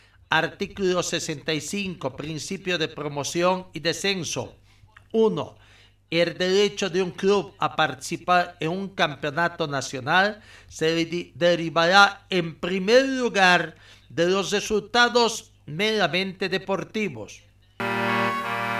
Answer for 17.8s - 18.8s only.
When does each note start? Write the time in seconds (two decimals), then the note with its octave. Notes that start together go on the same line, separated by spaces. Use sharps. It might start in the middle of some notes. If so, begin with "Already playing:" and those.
Already playing: A#2 G3 A#3
18.07 C#5
18.42 A#2 G3 A#3